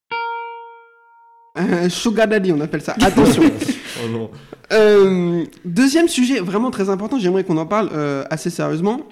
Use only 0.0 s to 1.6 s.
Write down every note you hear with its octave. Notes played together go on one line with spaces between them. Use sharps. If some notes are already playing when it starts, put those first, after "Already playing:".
A#4